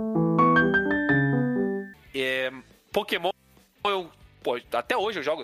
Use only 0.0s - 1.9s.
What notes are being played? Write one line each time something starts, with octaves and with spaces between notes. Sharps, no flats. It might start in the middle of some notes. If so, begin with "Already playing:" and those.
Already playing: A3
E3
B3 C#6
G6
G3
G6
D4
A6
C#3 A6
B3
G3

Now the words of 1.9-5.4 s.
É, Pokémon, eu. Pô, até hoje eu jogo.